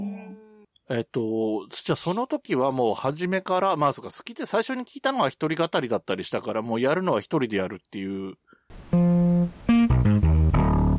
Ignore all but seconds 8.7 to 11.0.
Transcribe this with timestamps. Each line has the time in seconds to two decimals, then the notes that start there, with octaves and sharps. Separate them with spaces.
8.93 F3
9.69 A#3
9.89 B1
10.05 G#2
10.22 D#2
10.53 D1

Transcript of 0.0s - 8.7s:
うんえっと、じゃあその時はもう初めから、まあそうか、好きで最初に聞いたのは一人語りだったりしたから、もうやるのは一人でやるっていう